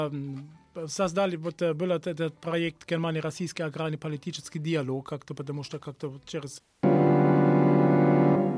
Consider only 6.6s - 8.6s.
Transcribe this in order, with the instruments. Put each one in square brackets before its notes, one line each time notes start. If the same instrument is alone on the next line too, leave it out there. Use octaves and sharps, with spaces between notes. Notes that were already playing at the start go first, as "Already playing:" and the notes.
[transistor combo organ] D3 F#3 G3 B3 C#4 F4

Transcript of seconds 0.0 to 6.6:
Создали, вот э, был этот- проект Германия-российский аграрный политический диалог, как-то, потому что как-то через